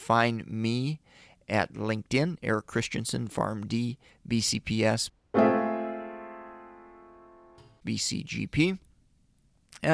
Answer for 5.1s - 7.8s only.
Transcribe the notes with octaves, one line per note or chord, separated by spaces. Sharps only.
G#3 A3 C4 F4 G#4 E5